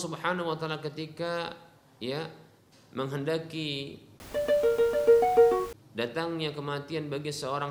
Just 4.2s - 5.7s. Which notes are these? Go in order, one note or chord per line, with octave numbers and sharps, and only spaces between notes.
D5
D5
A#4
A#4
D5
A#4
F#5
A#4
F#4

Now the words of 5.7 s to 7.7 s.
datangnya kematian bagi seorang